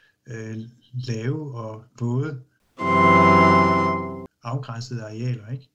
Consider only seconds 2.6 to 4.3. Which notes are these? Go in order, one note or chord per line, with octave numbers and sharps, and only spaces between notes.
F#2 C3 E3 C6